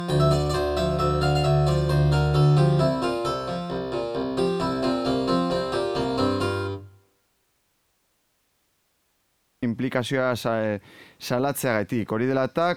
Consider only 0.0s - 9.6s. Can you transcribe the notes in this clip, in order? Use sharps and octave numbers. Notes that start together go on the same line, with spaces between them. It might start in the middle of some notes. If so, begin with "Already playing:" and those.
Already playing: F3
D2 G5
E5
D3 D5
D5
D2 C5
F3 E5
D2 E5
D3 F5
F5
D2 E5
F3 D5
D2 C5
D3 A#4
D2 A4
F3 G4
C2 E4
A#2 F4
C2 A4
F3
C2
A#2
C2
F3 G4
C2 E4
A#2 C4
C2 A#3
F3 C4
C2 C4
A#2 G4
C2 A#3
G2 C4
G2 F4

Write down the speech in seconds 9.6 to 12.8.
implikazioa sa, e, salatzeagatik. Hori dela eta